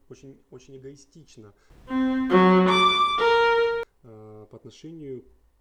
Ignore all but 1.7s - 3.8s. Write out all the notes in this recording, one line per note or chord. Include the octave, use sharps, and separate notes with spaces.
C4
F#3
D6
A#4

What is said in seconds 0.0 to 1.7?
очень, очень эгоистично